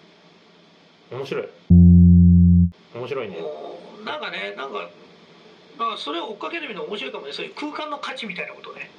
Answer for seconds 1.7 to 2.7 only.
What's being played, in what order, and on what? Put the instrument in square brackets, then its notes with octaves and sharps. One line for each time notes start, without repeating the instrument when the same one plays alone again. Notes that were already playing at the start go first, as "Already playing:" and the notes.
Already playing: [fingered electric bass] F2